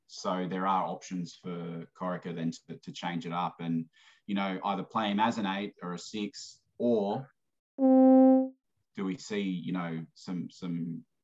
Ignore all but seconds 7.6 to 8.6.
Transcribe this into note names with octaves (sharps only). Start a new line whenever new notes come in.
C4